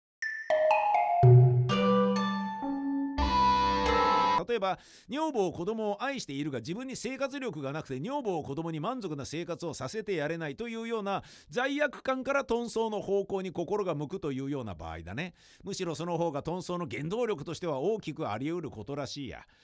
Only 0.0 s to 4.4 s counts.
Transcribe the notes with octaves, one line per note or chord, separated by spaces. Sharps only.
A6
D#5
G#5
F5
B2
G3 G4 B4 D5
A5
C#4
C2 D4 B4
C4 G#4 A#4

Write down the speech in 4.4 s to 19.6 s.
例えば女房を子供を愛しているが自分に生活力がなくて女房を子供に満足な生活をさせてやれないというような罪悪感から遁走の方向に心が向くというような場合だね。むしろその方が遁走の原動力としては大大きくあり得ることらしいや。